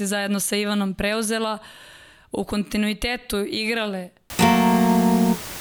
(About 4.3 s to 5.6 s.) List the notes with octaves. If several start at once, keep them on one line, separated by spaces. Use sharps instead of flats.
F#3 A3 A#3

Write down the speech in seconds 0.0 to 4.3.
zajedno sa Ivanom preuzela, u kontinuitetu igrale